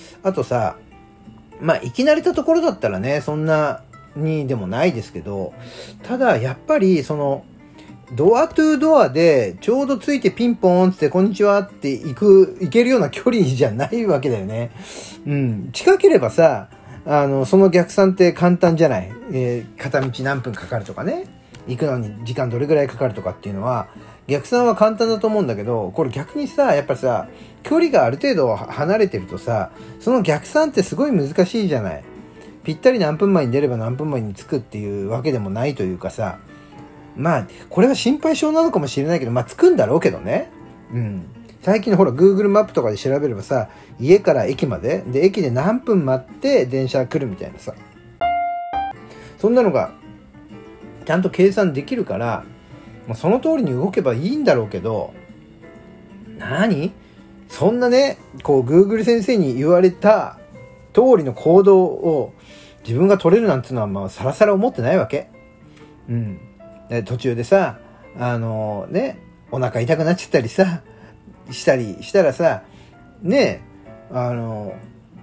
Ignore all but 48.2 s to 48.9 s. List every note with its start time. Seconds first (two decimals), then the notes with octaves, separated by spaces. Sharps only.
48.21 F5
48.73 G5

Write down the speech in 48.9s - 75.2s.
そんなのが、ちゃんと計算できるから、もうその通りに動けばいいんだろうけど、何？そんなね、こう、Google 先生に言われた 通りの行動を自分が取れるなんていうのは、まあ、さらさら思ってないわけ。うん。途中でさ、あのね、お腹痛くなっちゃったりさ、したりしたらさ、ねあの、